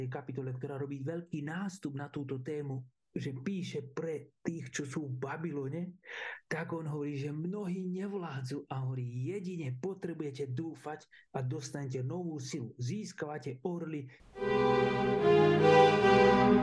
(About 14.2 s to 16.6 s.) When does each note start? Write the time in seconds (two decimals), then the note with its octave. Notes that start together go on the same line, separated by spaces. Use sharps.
14.39 C2 B2 G#3 G4 B4
15.20 G2 D#3 G#3 F4 G#4
15.60 G4 B4
16.02 C2 B2 G#3 G4 B4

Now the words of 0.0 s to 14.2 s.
kapitole, ktorá robí veľký nástup na túto tému, že píše pre tých, čo sú v Babylone, tak on hovorí, že mnohí nevládzu a hovorí, jedine potrebujete dúfať a dostanete novú silu. Získavate orly,